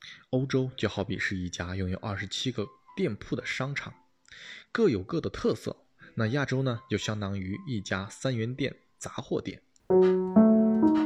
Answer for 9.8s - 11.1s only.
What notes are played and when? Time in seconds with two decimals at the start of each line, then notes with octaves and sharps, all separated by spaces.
9.90 F#3
10.36 A3
10.82 D#4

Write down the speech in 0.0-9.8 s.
欧洲就好比是一家拥有二十七个店铺的商场，各有各的特色。那亚洲呢，就相当于一家三元店、杂货店，